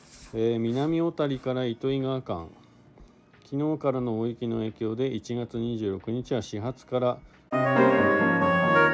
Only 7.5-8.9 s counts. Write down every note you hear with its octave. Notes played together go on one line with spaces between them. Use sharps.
C3 D#5
C#5
G3 A#3 C#4 C5
C#5
G#2
F3 A#3 C#4
F2 C#5
D#3 A#3 F4
A#4